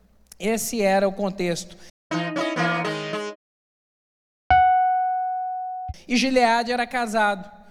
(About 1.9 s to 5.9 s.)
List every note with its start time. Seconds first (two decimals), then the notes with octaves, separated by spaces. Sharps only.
2.11 E3 D#4
2.36 C#4 E4 D#5
2.56 E3 A#3 B3
2.84 D#3 G#3 D#5
3.13 G#3
4.50 F#5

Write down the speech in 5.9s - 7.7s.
E Gileade era casado